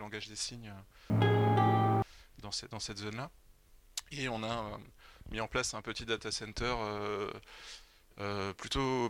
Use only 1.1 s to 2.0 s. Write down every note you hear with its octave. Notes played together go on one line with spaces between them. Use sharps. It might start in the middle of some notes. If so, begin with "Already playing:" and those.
Already playing: A2 F3 A3 C#4
G#4
G4